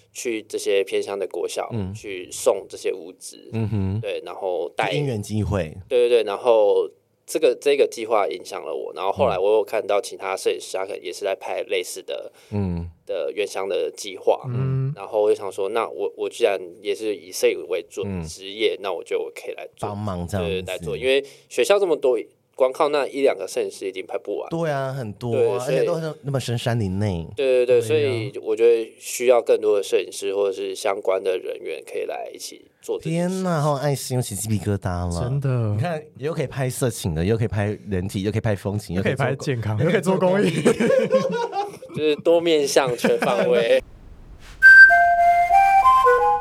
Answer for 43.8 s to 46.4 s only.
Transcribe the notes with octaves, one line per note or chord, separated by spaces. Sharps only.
G6
F5
F5
G5
C6
B4
G#5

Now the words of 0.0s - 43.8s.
去这些偏乡的国小，嗯，去送这些物资，嗯哼，对，然后带因缘机会，对对对，然后这个这个计划影响了我，然后后来我有看到其他摄影师，他可能也是在拍类似的，嗯，的原乡的计划，嗯，然后我就想说，那我我既然也是以摄影为主职业，那我就我可以来帮忙这样来做，因为学校这么多。光靠那一两个摄影师已经拍不完。对啊，很多，而且都是那么深山林内。对对对，所以我觉得需要更多的摄影师或者是相关的人员可以来一起做。天哪，好爱心，起鸡皮疙瘩了。真的，你看，又可以拍色情的，又可以拍人体，又可以拍风景，又可以拍健康，又可以做公益，就是多面向、全范围。